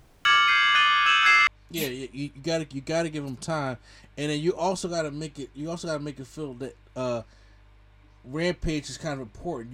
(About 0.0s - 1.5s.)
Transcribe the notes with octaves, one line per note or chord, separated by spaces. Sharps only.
D6 F6 G#6 A6 C#7 F#7
G6 C7 D#7
D#6 F#6 A6 D#7 G7
E6 F6 G6 G#6 E7 F#7
E6 F#6 G#6 C7 E7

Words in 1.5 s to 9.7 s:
Yeah, you, you gotta you gotta give them time, and then you also gotta make it. You also gotta make it feel that uh, Rampage is kind of important.